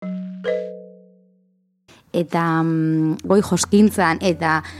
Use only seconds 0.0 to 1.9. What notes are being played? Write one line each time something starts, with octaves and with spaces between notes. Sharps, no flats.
F#3
A4 B4 C5 D#5